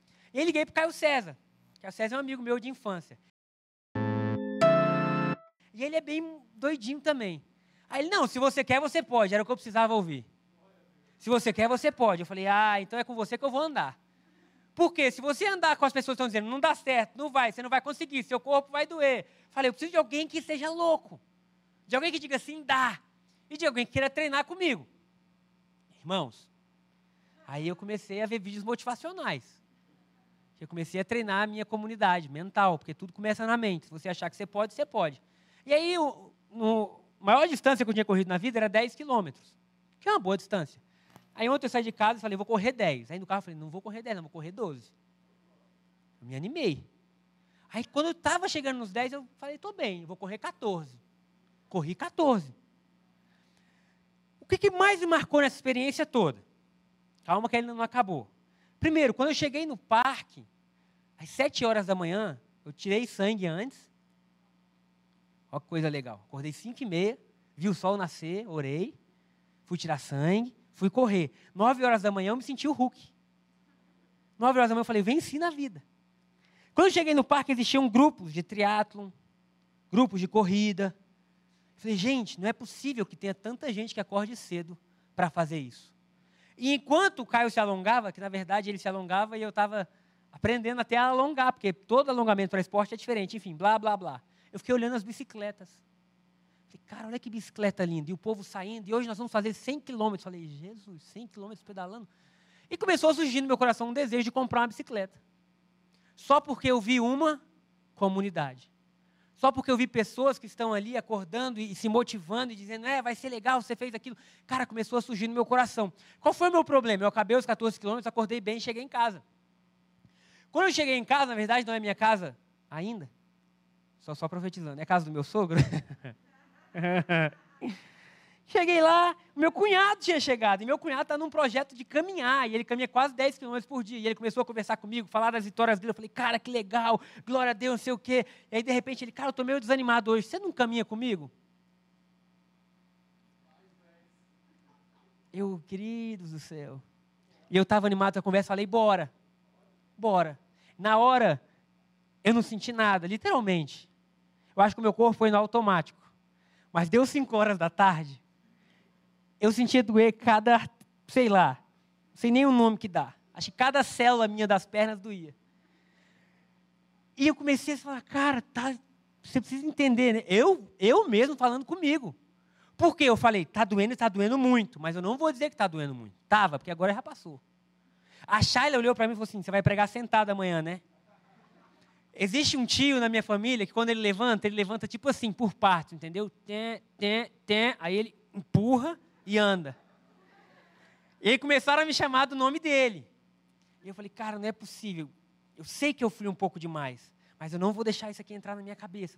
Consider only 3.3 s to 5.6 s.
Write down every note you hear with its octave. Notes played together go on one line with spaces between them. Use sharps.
A2 G#3 C4 A5
D3 F3 E5 E6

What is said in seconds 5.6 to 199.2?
E ele é bem doidinho também. Aí ele, não, se você quer, você pode. Era o que eu precisava ouvir. Se você quer, você pode. Eu falei, ah, então é com você que eu vou andar. Porque se você andar com as pessoas que estão dizendo, não dá certo, não vai, você não vai conseguir, seu corpo vai doer. Falei, eu preciso de alguém que seja louco. De alguém que diga assim, dá. E de alguém que queira treinar comigo. Irmãos, aí eu comecei a ver vídeos motivacionais. Eu comecei a treinar a minha comunidade mental, porque tudo começa na mente. Se você achar que você pode, você pode. E aí, a maior distância que eu tinha corrido na vida era 10 quilômetros, que é uma boa distância. Aí ontem eu saí de casa e falei, vou correr 10. Aí no carro eu falei, não vou correr 10, não, vou correr 12. Eu me animei. Aí quando eu estava chegando nos 10, eu falei, estou bem, vou correr 14. Corri 14. O que, que mais me marcou nessa experiência toda? Calma que ainda não acabou. Primeiro, quando eu cheguei no parque, às 7 horas da manhã, eu tirei sangue antes, Olha que coisa legal. Acordei 5 e meia, vi o sol nascer, orei, fui tirar sangue, fui correr. 9 horas da manhã eu me senti o Hulk. 9 horas da manhã eu falei, venci na vida. Quando eu cheguei no parque, existiam grupos de triatlon, grupos de corrida. falei, gente, não é possível que tenha tanta gente que acorde cedo para fazer isso. E enquanto o Caio se alongava, que na verdade ele se alongava e eu estava aprendendo até a alongar, porque todo alongamento para esporte é diferente, enfim, blá, blá, blá. Eu fiquei olhando as bicicletas. Falei, cara, olha que bicicleta linda. E o povo saindo, e hoje nós vamos fazer 100 quilômetros. Falei, Jesus, 100 quilômetros pedalando. E começou a surgir no meu coração um desejo de comprar uma bicicleta. Só porque eu vi uma comunidade. Só porque eu vi pessoas que estão ali acordando e se motivando e dizendo, é, vai ser legal, você fez aquilo. Cara, começou a surgir no meu coração. Qual foi o meu problema? Eu acabei os 14 quilômetros, acordei bem e cheguei em casa. Quando eu cheguei em casa, na verdade não é minha casa ainda, só só profetizando, é casa do meu sogro. Cheguei lá, meu cunhado tinha chegado, e meu cunhado está num projeto de caminhar, e ele caminha quase 10 quilômetros por dia, e ele começou a conversar comigo, falar das vitórias dele, eu falei, cara, que legal, glória a Deus, não sei o quê. E aí, de repente, ele, cara, eu estou meio desanimado hoje, você não caminha comigo? Eu, queridos do céu. E eu estava animado com a conversa, falei, bora, bora. Na hora, eu não senti nada, literalmente. Eu acho que o meu corpo foi no automático. Mas deu 5 horas da tarde, eu sentia doer cada, sei lá, não sei nem o nome que dá. Acho que cada célula minha das pernas doía. E eu comecei a falar, cara, tá, você precisa entender, né? Eu, eu mesmo falando comigo. Por quê? Eu falei, tá doendo, está doendo muito, mas eu não vou dizer que está doendo muito. Tava, porque agora já passou. A Shayla olhou para mim e falou assim: você vai pregar sentado amanhã, né? Existe um tio na minha família que quando ele levanta, ele levanta tipo assim, por partes, entendeu? Tem, tem, tem. Aí ele empurra e anda. E aí começaram a me chamar do nome dele. E eu falei, cara, não é possível. Eu sei que eu fui um pouco demais, mas eu não vou deixar isso aqui entrar na minha cabeça.